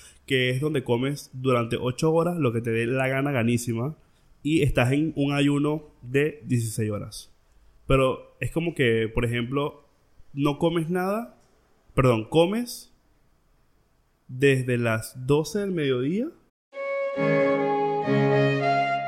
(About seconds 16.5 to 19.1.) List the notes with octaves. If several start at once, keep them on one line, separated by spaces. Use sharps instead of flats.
C#5
D#3 G#3 C#4 C#5
G#4
C#3 G#3 C#4 D#5
D#5
F5